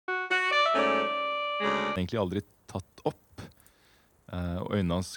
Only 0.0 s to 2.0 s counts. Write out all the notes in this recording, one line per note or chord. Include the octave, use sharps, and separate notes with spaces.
F#4
F#4
D5
E5
G#2 F#3 A3 C#4
D5
D2 C#3 G#3